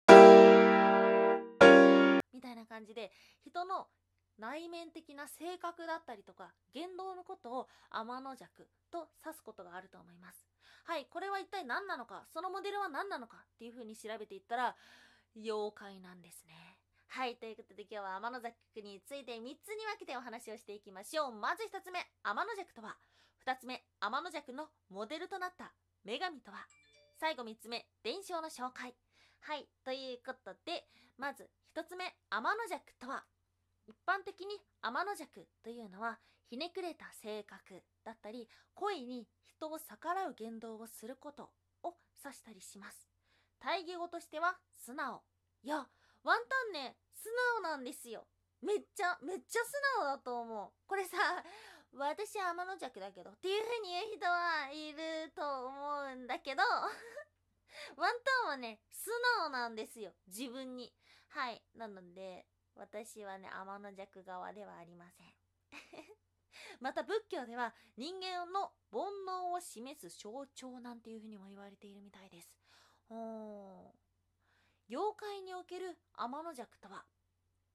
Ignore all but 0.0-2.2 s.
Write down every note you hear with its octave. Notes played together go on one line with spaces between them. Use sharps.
G3 A#3 E4 G4 A#4
G3 C#4 F4 A#4 C#5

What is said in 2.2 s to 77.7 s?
みたいな感じで人の内面的な性格だったりとか言動のことを天の弱と指すことがあると思います。はいこれは一体何なのかそのモデルは何なのかっていう風に調べていったら妖怪なんですね。はい、ということで今日は天の弱について3つに分けてお話をしていきましょう。まず1つ目、天の弱とは。2つ目、天の弱のモデルとなった。女神とは。最後3つ目、伝承の紹介。はい、ということで、まず1つ目、天の弱とは。一般的に天の弱というのは、ひねくれた性格だったり、恋に人を逆らう言動をすることを指したりします。対義語としては、素直。いや、ワンタンね、素直なんですよ。めっちゃ、めっちゃ素直だと思う。これさ、私は天の弱だけどっていう風に言う人はいると思うんだけど、ワンタンはね、素直なんですよ。自分に。はい。なので、私はね、天の弱側ではありません。また仏教では人間の煩悩を示す象徴なんていう風にも言われているみたいです。ほー。妖怪における天の弱とは